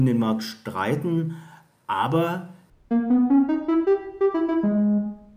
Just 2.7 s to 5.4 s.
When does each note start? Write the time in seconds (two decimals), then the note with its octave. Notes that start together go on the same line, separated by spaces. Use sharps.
2.91 A#3
3.10 B3
3.30 C#4
3.49 D#4
3.68 E4
3.87 G4
4.21 G4
4.34 E4
4.48 E4
4.63 G#3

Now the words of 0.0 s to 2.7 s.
den Markt streiten. Aber äh,